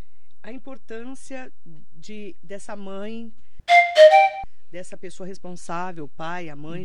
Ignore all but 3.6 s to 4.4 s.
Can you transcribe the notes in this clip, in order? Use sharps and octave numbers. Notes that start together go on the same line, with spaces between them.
F5
D#5
G5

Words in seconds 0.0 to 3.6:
A importância de dessa mãe,